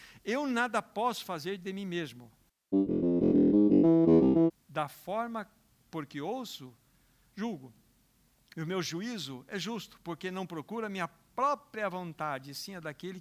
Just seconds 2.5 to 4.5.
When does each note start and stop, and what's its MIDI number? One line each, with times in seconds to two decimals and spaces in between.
2.72 2.82 43
2.87 2.99 29
3.01 3.16 41
3.20 3.32 29
3.32 3.52 28
3.52 3.65 44
3.69 3.80 31
3.83 4.04 52
4.06 4.20 40
4.21 4.33 36
4.35 4.46 52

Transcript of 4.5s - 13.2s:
da forma porque ouço, julgo. E o meu juízo é justo, porque não procura minha própria vontade, sim a daquele